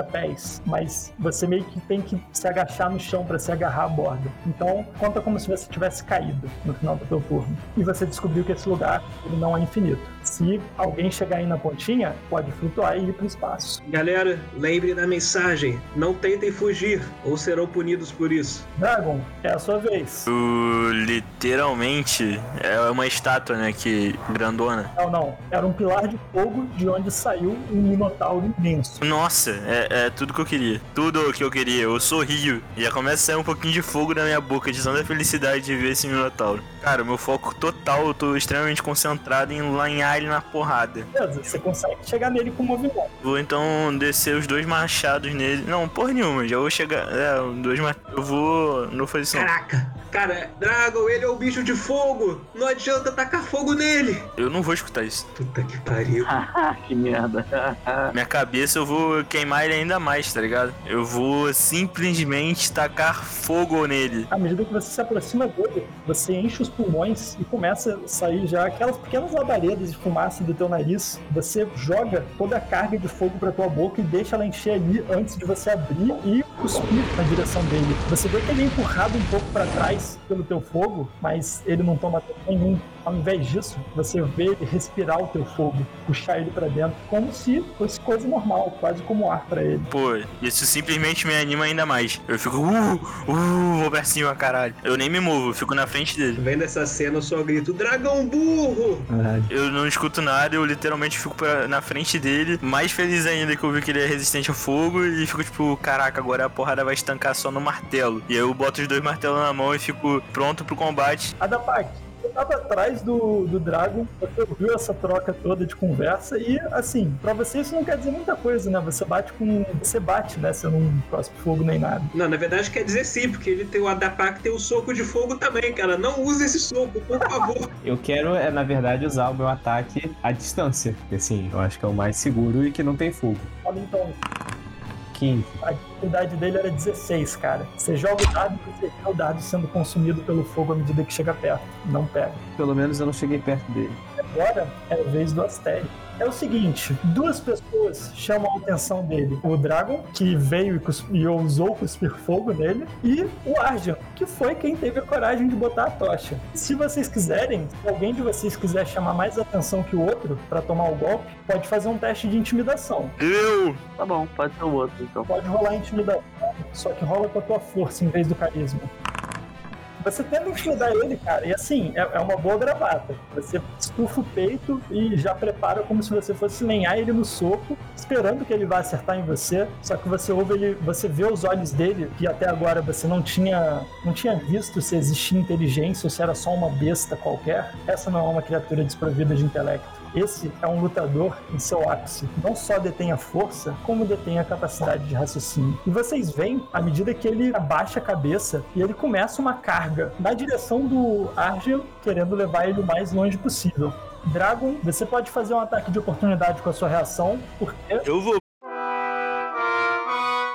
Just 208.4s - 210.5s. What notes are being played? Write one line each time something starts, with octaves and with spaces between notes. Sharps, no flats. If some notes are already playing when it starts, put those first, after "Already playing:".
B3 E4 G4 B4
E4 F4 A#4 D6
B3 B4 C#6 D#6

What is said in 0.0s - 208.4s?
pés, mas você meio que tem que se agachar no chão para se agarrar a borda. Então, conta como se você tivesse caído no final do teu turno. E você descobriu que esse lugar ele não é infinito. Se alguém chegar aí na pontinha, pode flutuar e ir pro espaço. Galera, lembre da mensagem: não tentem fugir ou serão punidos por isso. Dragon, é a sua vez. O, literalmente é uma estátua, né? Que grandona. Não, não. Era um pilar de fogo de onde saiu um minotauro imenso. Nossa, é, é tudo que eu queria. Tudo que eu queria. Eu sorrio. E já começa a sair um pouquinho de fogo na minha boca, de tanta felicidade de ver esse Minotauro. Cara, meu foco total, eu tô extremamente concentrado em lanhar ele na porrada. Beleza, você consegue chegar nele com movimento. Vou então descer os dois machados nele. Não, porra nenhuma, já vou chegar. É, dois machados. Eu vou. Não vou fazer isso. Caraca, cara, Dragon, ele é o bicho de fogo. Não adianta tacar fogo nele. Eu não vou escutar isso. Puta que pariu. Que merda. Minha cabeça eu vou queimar ele ainda mais, tá ligado? Eu vou simplesmente tacar fogo nele. À medida que você se aproxima dele, você enche os pulmões e começa a sair já aquelas pequenas labaredas de fumaça do teu nariz. Você joga toda a carga de fogo pra tua boca e deixa ela encher ali antes de você abrir e cuspir na direção dele. Você vê que ele é empurrado um pouco pra trás pelo teu fogo, mas ele não toma dano nenhum. Ao invés disso, você vê ele respirar o teu fogo, puxar ele pra dentro, como se fosse coisa normal, quase como ar pra ele. Pô, isso simplesmente me anima ainda mais. Eu fico, uh, uh, vou pra cima, caralho. Eu nem me movo, eu fico na frente dele. Vendo essa cena, eu só grito: Dragão burro! Eu não escuto nada, eu literalmente fico pra- na frente dele, mais feliz ainda que eu vi que ele é resistente ao fogo, e fico tipo, caraca, agora a porrada vai estancar só no martelo. E aí eu boto os dois martelos na mão e fico pronto pro combate. Adapak, tava atrás do, do Dragon, você ouviu essa troca toda de conversa e, assim, pra você isso não quer dizer muita coisa, né? Você bate com. Você bate, né? Você não cospe fogo nem nada. Não, na verdade quer dizer sim, porque ele tem o Adapak tem o soco de fogo também, cara. Não use esse soco, por favor. Eu quero, é, na verdade, usar o meu ataque à distância. Porque, assim, eu acho que é o mais seguro e que não tem fogo. Olha então, 15. a dificuldade dele era 16, cara. Você joga o dado e você vê o dado sendo consumido pelo fogo à medida que chega perto. Não pega. Pelo menos eu não cheguei perto dele. Agora é a vez do Astério. É o seguinte, duas pessoas chamam a atenção dele. O Dragon, que veio e, e ousou cuspir fogo nele, e o Arjan, que foi quem teve a coragem de botar a tocha. Se vocês quiserem, se alguém de vocês quiser chamar mais atenção que o outro pra tomar o golpe, pode fazer um teste de intimidação. Eu! Tá bom, pode ser o outro então. Pode rolar intimidação, só que rola com a tua força em vez do carisma. Você tenta intimidar ele, cara, e assim, é, é uma boa gravata. Você estufa o peito e já prepara como se você fosse lenhar ele no soco, esperando que ele vá acertar em você. Só que você ouve ele, você vê os olhos dele, que até agora você não tinha, não tinha visto se existia inteligência ou se era só uma besta qualquer. Essa não é uma criatura desprovida de intelecto. Esse é um lutador em seu ápice. Não só detém a força, como detém a capacidade de raciocínio. E vocês veem, à medida que ele abaixa a cabeça e ele começa uma carga na direção do Argel, querendo levar ele o mais longe possível. Dragon, você pode fazer um ataque de oportunidade com a sua reação, porque Eu vou,